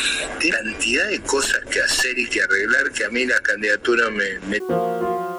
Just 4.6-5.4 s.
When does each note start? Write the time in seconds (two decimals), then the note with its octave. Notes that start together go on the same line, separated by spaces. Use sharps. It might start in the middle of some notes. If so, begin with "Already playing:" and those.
Already playing: F#4
4.69 F3 A#3
5.00 F#3 F4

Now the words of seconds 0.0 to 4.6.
cantidad de cosas que hacer y que arreglar que a mí las candidaturas me, me